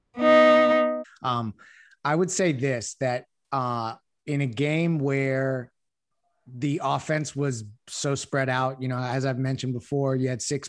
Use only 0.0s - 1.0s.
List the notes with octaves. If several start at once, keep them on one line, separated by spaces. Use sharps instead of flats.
B3 D#4